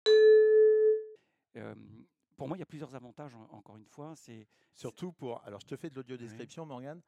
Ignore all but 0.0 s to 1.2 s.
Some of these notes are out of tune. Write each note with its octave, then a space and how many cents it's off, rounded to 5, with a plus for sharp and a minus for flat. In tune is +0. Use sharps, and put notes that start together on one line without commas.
A4 -30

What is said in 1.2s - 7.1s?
Euh, pour moi, il y a plusieurs avantages, en- encore une fois. C'est Surtout pour. Alors, je te fais de l'audio description, Morgane.